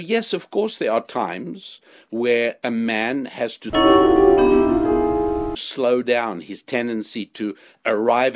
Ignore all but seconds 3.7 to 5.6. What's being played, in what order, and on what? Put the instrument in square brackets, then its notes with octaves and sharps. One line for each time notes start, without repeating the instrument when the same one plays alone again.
[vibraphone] C#4 E4 A4 C#5 F#5 [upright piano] D#4
[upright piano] G4
F#4
F4
G4
F4
[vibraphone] B3 D4 G4 [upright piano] D#4
[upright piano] E4
F4
G#4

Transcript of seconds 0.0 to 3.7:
yes, of course, there are times where a man has to